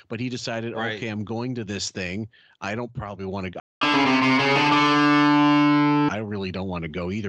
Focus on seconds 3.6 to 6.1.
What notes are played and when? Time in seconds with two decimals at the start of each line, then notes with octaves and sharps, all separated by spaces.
3.83 D3
3.94 C#3
4.06 C3
4.22 C3
4.39 C#3
4.55 D3
4.72 D3